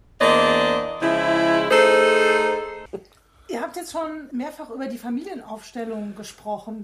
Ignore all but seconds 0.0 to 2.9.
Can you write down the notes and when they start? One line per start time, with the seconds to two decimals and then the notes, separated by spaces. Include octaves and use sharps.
0.21 E2 A#3 D4 C5 D5 D#5
1.02 C#3 F3 G#3 E4
1.70 A3 D#4 G#4 A4 C5